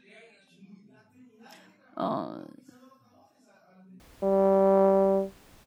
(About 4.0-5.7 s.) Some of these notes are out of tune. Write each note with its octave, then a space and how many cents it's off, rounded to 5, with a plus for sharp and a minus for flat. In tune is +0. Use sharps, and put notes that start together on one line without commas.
G3 -15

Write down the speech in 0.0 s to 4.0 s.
嗯，